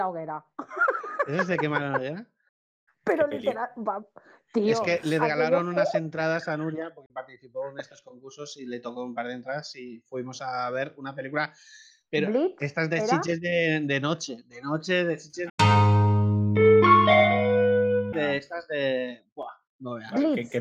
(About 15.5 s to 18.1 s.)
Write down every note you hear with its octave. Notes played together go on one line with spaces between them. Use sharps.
G#2 D#4
A4
F4 C#6 F6
D#5 F5 F#5
B4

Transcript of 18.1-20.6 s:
de ah. estas de. Buah, no veas. ¿Qué,